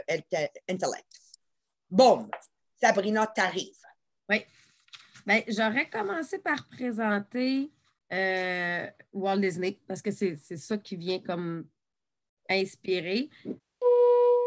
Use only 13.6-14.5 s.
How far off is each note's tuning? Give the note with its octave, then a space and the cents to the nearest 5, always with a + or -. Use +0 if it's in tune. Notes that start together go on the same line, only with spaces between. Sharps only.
B4 -25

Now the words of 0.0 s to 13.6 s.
Intellect. Sabrina, t'arrives. Ben, j'aurais commencé par présenter euh, Walt Disney parce que c'est ça qui vient comme inspirer.